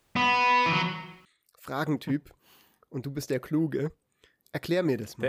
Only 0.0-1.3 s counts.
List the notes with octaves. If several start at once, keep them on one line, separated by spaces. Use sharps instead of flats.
B3
E3
F#3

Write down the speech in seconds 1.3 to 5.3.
Fragentyp und du bist der Kluge. Erklär mir das mal.